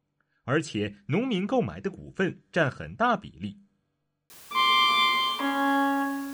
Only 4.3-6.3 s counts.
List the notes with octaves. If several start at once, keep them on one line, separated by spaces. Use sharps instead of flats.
C6 D6
C#4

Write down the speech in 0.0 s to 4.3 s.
而且农民购买的股份占很大比例。